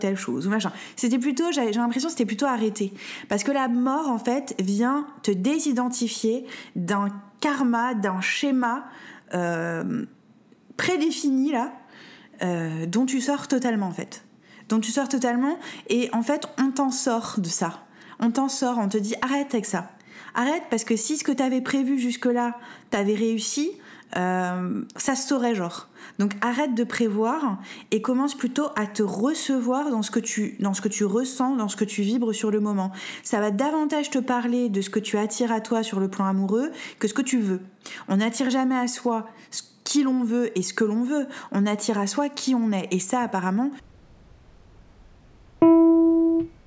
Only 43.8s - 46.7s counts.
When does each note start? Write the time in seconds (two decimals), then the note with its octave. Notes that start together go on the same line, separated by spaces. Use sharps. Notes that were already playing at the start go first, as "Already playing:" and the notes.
45.62 E4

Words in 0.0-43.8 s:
telle chose ou machin. C'était plutôt, j'ai l'impression, c'était plutôt arrêté parce que la mort en fait vient te désidentifier d'un karma, d'un schéma euh, prédéfini là, dont tu sors totalement en fait tu sors totalement et en fait on t'en sort de ça. On t'en sort, on te dit arrête avec ça. Arrête parce que si ce que t'avais prévu jusque-là t'avais réussi, euh, ça se saurait genre. Donc arrête de prévoir et commence plutôt à te recevoir dans ce que tu dans ce que tu ressens, dans ce que tu vibres sur le moment. Ça va davantage te parler de ce que tu attires à toi sur le plan amoureux que ce que tu veux. On n'attire jamais à soi ce qui l'on veut et ce que l'on veut. On attire à soi qui on est. Et ça, apparemment,